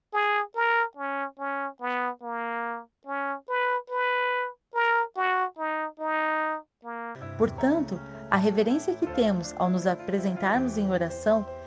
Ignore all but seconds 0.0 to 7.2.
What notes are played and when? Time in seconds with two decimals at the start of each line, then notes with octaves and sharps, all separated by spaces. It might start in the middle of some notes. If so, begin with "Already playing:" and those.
0.13 G#4
0.55 A#4
0.97 C#4
1.39 C#4
1.80 B3
2.22 A#3
3.06 C#4
3.48 B4
3.90 B4
4.74 A#4
5.16 F#4
5.58 D#4
5.99 D#4
6.84 A#3